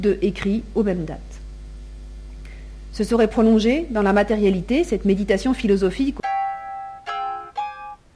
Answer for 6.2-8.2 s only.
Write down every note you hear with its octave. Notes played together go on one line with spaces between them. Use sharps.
C#5 E5 G5
F4 G#4 G5 E6
C5 G#5 D6